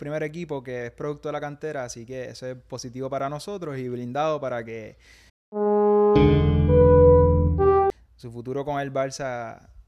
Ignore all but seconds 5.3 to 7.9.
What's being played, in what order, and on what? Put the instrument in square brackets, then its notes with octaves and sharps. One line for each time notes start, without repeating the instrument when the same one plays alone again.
[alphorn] G#3
[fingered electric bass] E1 C#2 D3
[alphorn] B4
G4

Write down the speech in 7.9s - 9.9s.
su futuro con el Barça